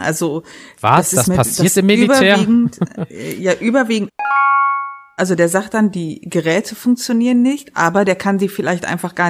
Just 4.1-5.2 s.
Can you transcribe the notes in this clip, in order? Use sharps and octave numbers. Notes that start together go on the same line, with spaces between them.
G#5
F6
C#6
C#7